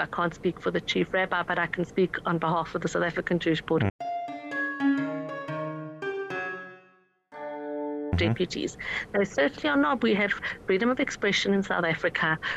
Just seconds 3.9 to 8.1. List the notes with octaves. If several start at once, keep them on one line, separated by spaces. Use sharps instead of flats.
F5
D4
C#5
C#4
D#3
C#5
D#3
G4
F#3
D3 D4 G#5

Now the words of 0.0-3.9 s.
I can't speak for the chief rabbi, but I can speak on behalf of the South African Jewish Board mm-hmm.